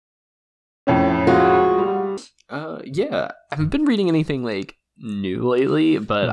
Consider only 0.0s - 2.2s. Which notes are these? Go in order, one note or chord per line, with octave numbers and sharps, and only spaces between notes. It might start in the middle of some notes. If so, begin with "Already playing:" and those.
F2 A2 C#4
G#3 F4 F#4
G3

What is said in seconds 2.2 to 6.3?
Uh. Yeah. I haven't been reading anything like new lately, but mm.